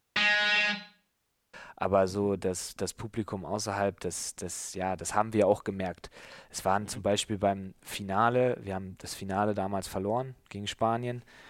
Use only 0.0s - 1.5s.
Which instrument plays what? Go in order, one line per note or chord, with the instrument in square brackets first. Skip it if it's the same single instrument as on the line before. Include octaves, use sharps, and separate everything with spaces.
[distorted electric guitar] G#3